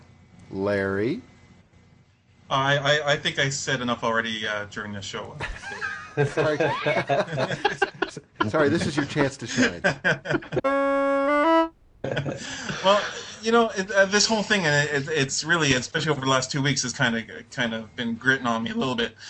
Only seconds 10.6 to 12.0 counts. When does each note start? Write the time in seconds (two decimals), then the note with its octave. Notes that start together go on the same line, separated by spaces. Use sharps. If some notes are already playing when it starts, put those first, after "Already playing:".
10.64 C#4
11.28 D4
11.44 E4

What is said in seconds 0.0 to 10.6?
Larry. I, I, I think I said enough already uh, during the show. Sorry. Sorry, this is your chance to shine.